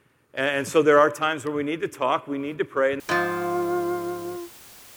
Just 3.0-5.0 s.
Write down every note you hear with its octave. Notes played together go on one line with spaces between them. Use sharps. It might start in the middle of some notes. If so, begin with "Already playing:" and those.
G#2 F3 F4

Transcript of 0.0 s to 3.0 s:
And so there are times where we need to talk, we need to pray, and